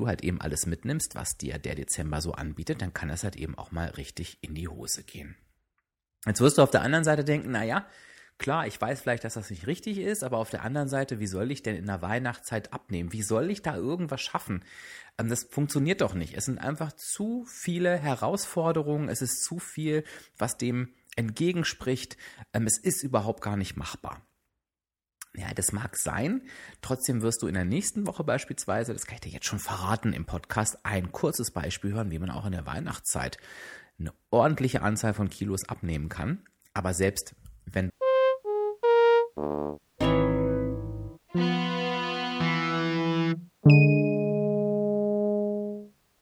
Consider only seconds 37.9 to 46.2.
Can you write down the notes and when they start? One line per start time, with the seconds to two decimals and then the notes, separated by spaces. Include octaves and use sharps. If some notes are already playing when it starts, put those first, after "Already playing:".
38.01 C5
38.46 G#4
38.83 A#4
39.37 D2
40.01 G#1 D#3 E3 C4 B4 C#5
41.35 F3 B3 F4
42.41 E3
43.66 D3 G#3 D#7